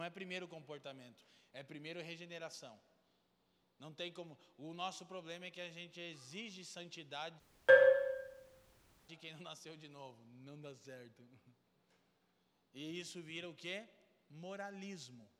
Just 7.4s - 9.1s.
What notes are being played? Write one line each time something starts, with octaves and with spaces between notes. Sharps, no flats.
C5 C#5